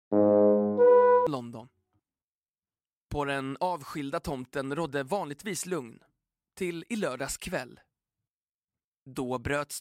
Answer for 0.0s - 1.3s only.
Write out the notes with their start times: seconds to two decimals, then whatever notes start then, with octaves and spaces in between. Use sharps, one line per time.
0.12 G#2
0.79 B4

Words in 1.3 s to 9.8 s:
London. På den avskilda tomten rådde vanligtvis lugn, till i lördags kväll. Då bröts